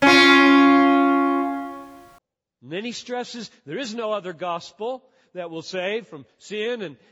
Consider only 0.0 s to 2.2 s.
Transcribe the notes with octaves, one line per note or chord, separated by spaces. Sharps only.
C#4 F4